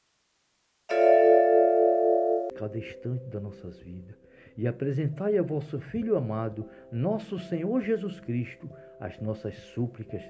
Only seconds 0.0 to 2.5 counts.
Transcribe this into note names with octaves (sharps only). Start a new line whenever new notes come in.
F4 A4 C#5 D5 E5 F5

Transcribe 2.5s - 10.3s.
cada instante das nossas vidas e apresentai a vosso Filho amado, nosso Senhor Jesus Cristo, as nossas súplicas